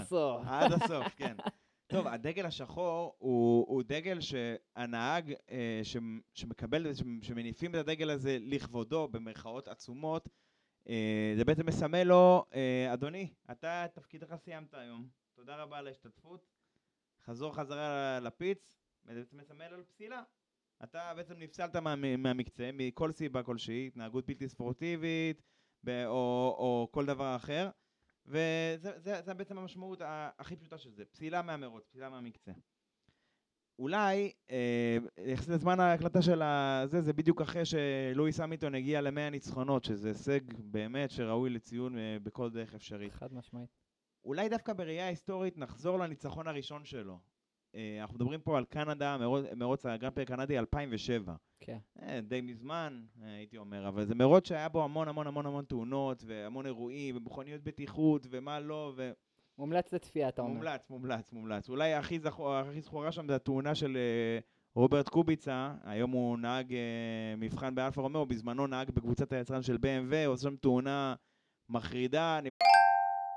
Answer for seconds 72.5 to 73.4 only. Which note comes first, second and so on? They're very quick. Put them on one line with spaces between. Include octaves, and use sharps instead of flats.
F5 G5 A5 G6